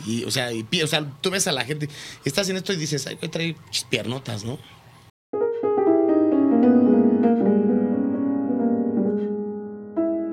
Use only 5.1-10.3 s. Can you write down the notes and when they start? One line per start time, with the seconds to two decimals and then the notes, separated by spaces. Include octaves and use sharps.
5.33 G#4
5.41 A#4
5.63 G#4
5.77 G4
5.87 E4
6.09 D#4
6.32 C#4
6.51 A#3
6.63 B3
6.86 G#3
6.92 A#3
7.23 A#3
7.40 G3
7.46 G#3
7.69 B3
7.92 C#4
8.14 C#4
8.48 B3
8.60 A#3
8.97 G3
9.05 G#3
9.96 E4